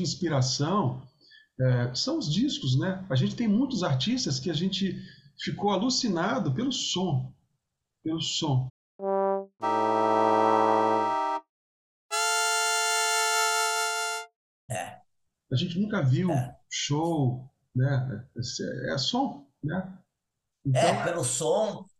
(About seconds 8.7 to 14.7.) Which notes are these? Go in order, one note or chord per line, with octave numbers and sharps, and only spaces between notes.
G3
A2 D#4 G4 E5
A4 F5